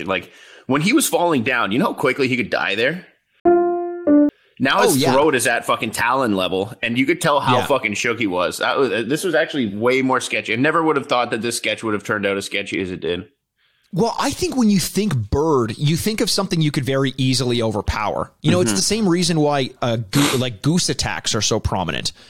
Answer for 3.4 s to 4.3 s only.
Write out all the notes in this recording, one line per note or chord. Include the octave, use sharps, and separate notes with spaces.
F4
D4